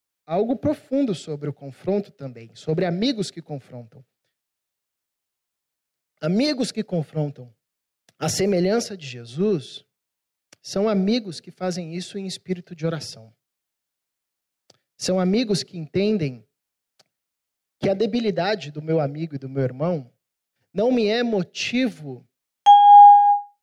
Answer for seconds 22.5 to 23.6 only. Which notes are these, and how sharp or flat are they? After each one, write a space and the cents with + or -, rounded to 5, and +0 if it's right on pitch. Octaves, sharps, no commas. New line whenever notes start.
G#5 -25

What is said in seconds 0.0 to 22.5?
algo profundo sobre o confronto também, sobre amigos que confrontam. Amigos que confrontam a semelhança de Jesus são amigos que fazem isso em espírito de oração. São amigos que entendem que a debilidade do meu amigo e do meu irmão não me é motivo